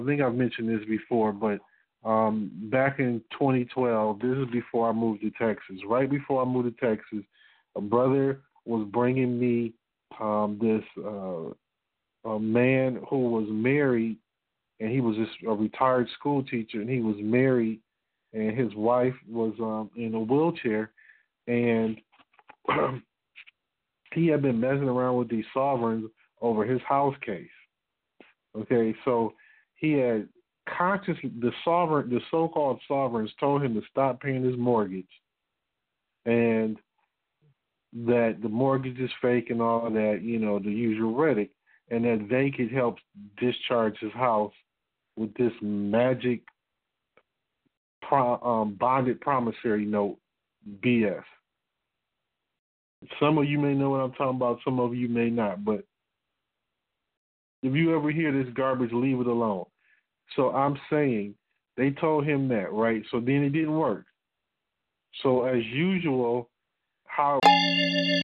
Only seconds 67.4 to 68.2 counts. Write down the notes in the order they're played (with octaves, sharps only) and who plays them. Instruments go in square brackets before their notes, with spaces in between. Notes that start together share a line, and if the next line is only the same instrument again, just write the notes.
[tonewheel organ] F3 C#4 D5 [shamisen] G5 G#5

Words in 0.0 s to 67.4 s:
think I've mentioned this before, but um, back in 2012. This is before I moved to Texas. Right before I moved to Texas, a brother was bringing me um, this uh, a man who was married, and he was just a retired school teacher, and he was married, and his wife was um, in a wheelchair, and he had been messing around with these sovereigns over his house case. Okay, so he had consciously the sovereign the so called sovereigns told him to stop paying his mortgage and that the mortgage is fake and all that, you know, the usual rhetoric, and that they could help discharge his house with this magic pro, um, bonded promissory note BS. Some of you may know what I'm talking about, some of you may not, but if you ever hear this garbage, leave it alone. So I'm saying they told him that, right? So then it didn't work. So as usual, how